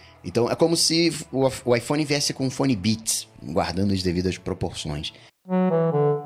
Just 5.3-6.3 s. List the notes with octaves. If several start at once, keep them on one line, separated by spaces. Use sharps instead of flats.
F#3
E3
D3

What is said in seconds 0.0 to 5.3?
Então é como se o, iPhone viesse com um fone Beats, guardando as devidas proporções.